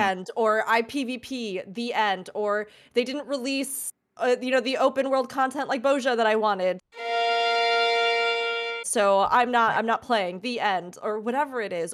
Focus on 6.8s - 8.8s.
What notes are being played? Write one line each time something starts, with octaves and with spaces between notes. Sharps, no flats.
A#4 F5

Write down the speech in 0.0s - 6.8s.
end or I PvP the end or they didn't release uh, you know the open world content like Bozja that I wanted.